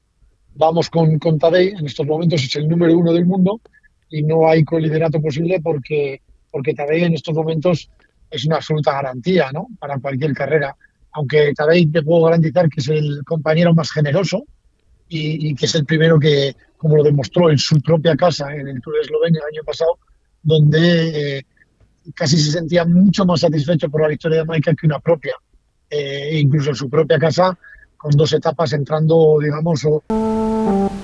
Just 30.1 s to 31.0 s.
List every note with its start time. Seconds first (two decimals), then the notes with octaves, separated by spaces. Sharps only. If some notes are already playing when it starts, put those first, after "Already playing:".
Already playing: A3
30.66 G3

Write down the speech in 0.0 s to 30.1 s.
vamos con, con Tadei en estos momentos es el número uno del mundo y no hay coliderato posible porque, porque Tadei en estos momentos es una absoluta garantía ¿no? para cualquier carrera. Aunque Tadei te puedo garantizar que es el compañero más generoso, y, que es el primero que, como lo demostró en su propia casa, en el Tour de Eslovenia el año pasado, donde eh, casi se sentía mucho más satisfecho por la victoria de Maika que una propia. Eh, incluso en su propia casa, con dos etapas entrando, digamos,